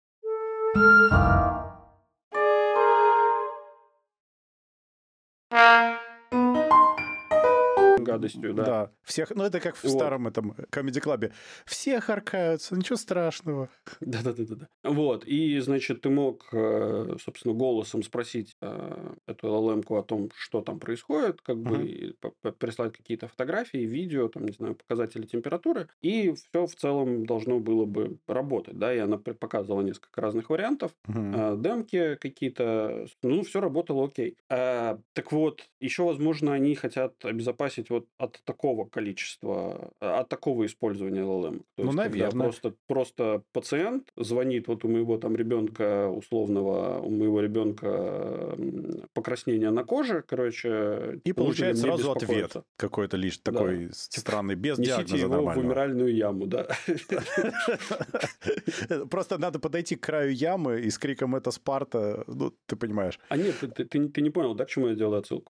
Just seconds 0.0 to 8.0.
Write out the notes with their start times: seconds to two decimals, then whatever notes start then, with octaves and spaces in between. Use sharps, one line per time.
0.23 A4
0.75 G#3 F6
1.11 F#1 C2 F2 D#3 E3 A#3
2.34 G#4 D5
2.75 A#4 C5
5.54 A#3
6.32 B3
6.54 D#4
6.71 C6
6.98 D7
7.31 D#5
7.44 B4
7.77 G4